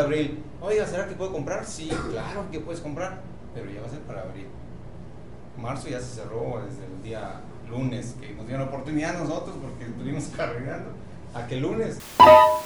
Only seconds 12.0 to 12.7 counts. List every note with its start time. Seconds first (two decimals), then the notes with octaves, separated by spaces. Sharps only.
12.20 B5
12.23 A5
12.26 D#5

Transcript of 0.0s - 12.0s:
abril. Oiga, ¿será que puedo comprar? Sí, claro que puedes comprar, pero ya va a ser para abril. Marzo ya se cerró desde el día lunes, que nos dieron oportunidad nosotros porque estuvimos cargando, a que el lunes